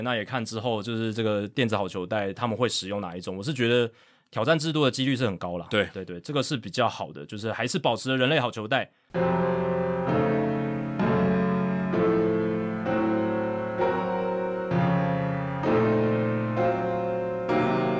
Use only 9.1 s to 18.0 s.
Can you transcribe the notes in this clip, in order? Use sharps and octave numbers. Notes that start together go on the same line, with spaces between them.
F2 C3 F#3 C4
C#3 A3 D#4
F#2 C#3 A3
A2 F3 A3
A2 F#3 C4 F#4
F#3 C4 F#4 A#4
F2 C#3 F3
A#2 A3 C4 D#4
F#3 C4 F4
C3 D#3 F#3 A#3